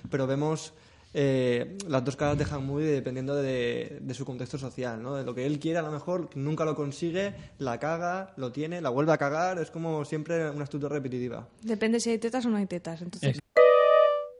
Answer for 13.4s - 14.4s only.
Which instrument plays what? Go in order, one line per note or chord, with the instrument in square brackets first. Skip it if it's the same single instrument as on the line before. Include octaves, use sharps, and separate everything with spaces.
[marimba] B4 [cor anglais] D5 [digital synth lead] D#5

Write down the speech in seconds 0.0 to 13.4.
pero vemos eh, las dos caras de Hank Moody dependiendo de, de su contexto social, ¿no? De lo que él quiere, a lo mejor nunca lo consigue, la caga, lo tiene, la vuelve a cagar, es como siempre una estructura repetitiva. Depende si hay tetas o no hay tetas. Entonces.